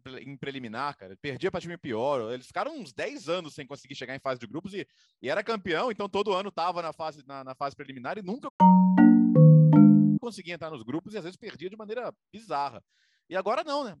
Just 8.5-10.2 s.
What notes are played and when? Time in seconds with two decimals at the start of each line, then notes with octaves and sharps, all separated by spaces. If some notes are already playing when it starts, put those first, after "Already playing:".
8.60 F#3 A#5
8.98 A#3 D4
9.36 D#3
9.73 G#3 D4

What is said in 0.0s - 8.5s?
em preliminar, cara. Perdia para time pior. Eles ficaram uns 10 anos sem conseguir chegar em fase de grupos e, e era campeão, então todo ano estava na fase, na, na, fase preliminar e nunca